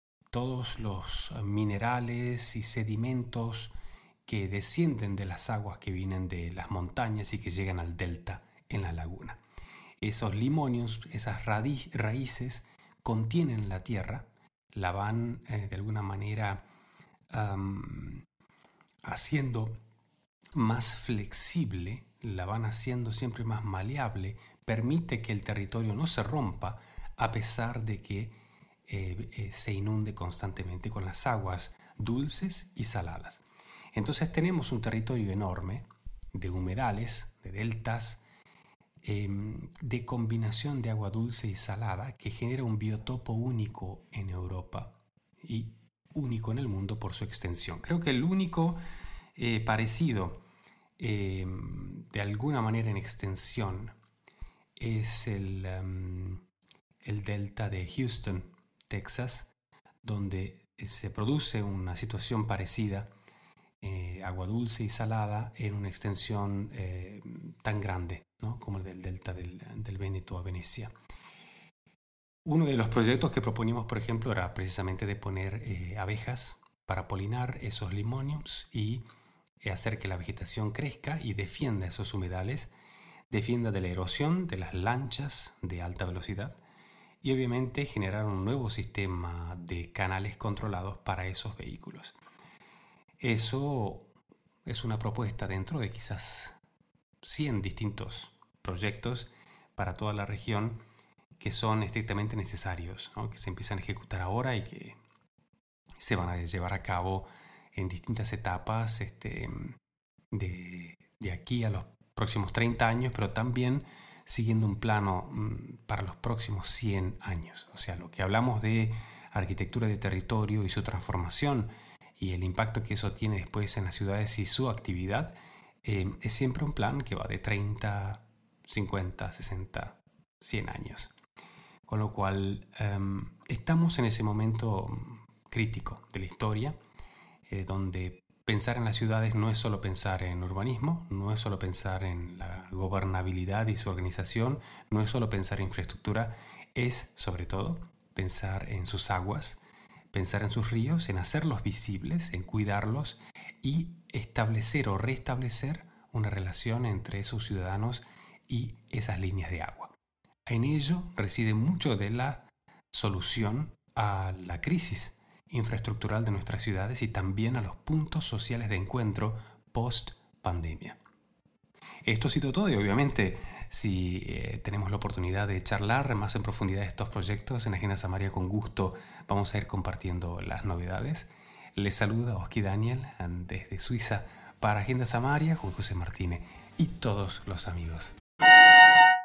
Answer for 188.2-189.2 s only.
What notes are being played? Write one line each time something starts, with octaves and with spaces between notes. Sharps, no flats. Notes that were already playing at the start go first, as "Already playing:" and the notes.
F#5 A#5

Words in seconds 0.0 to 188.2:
todos los minerales y sedimentos que descienden de las aguas que vienen de las montañas y que llegan al delta en la laguna. Esos limonios, esas raíces contienen la tierra, la van eh, de alguna manera haciendo más flexible, la van haciendo siempre más maleable, permite que el territorio no se rompa a pesar de que eh, eh, se inunde constantemente con las aguas dulces y saladas. Entonces tenemos un territorio enorme de humedales, de deltas, em, de combinación de agua dulce y salada que genera un biotopo único en Europa y único en el mundo por su extensión. Creo que el único eh, parecido em, de alguna manera en extensión es em, el, delta de Houston, Texas, donde se produce una situación parecida, eh, agua dulce y salada, en una extensión eh, tan grande como el del delta del, del Véneto a Venecia. Uno de los proyectos que proponimos, por ejemplo, era precisamente de poner eh, abejas para polinar esos limoniums y hacer que la vegetación crezca y defienda esos humedales defienda de la erosión de las lanchas de alta velocidad y obviamente generar un nuevo sistema de canales controlados para esos vehículos. Eso es una propuesta dentro de quizás 100 distintos proyectos para toda la región que son estrictamente necesarios, que se empiezan a ejecutar ahora y que se van a llevar a cabo en distintas etapas este, de, de aquí a los próximos 30 años, pero también siguiendo un plano mm, para los próximos 100 años. O sea, lo que hablamos de arquitectura de territorio y su transformación y el impacto que eso tiene después en las ciudades y su actividad, eh, es siempre un plan que va de 30, 50, 60, 100 años. Con lo cual em, estamos en ese momento crítico de la historia, eh, donde pensar en las ciudades no es solo pensar en urbanismo, no es solo pensar en la gobernabilidad y su organización, no es solo pensar en infraestructura, es sobre todo pensar en sus aguas, pensar en sus ríos, en hacerlos visibles, en cuidarlos y establecer o restablecer una relación entre esos ciudadanos y esas líneas de agua. En ello reside mucho de la solución a la crisis infraestructural de nuestras ciudades y también a los puntos sociales de encuentro post pandemia. Esto ha sido todo y obviamente si eh, tenemos la oportunidad de charlar más en profundidad de estos proyectos en Agenda Samaria con gusto vamos a ir compartiendo las novedades. Les saluda Oski Daniel desde Suiza para Agenda Samaria con José Martínez y todos los amigos.